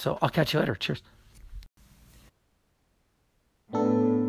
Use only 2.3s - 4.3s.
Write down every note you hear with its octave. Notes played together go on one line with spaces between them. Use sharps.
A2 B3 D4 A4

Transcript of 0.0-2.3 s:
So I'll catch you later. Cheers.